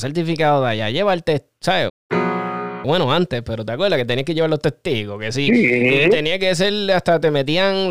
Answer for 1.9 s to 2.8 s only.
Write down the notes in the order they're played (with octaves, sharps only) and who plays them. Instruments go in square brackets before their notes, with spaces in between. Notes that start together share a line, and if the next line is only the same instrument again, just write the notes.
[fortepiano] B2 F3 F#3 [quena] G#4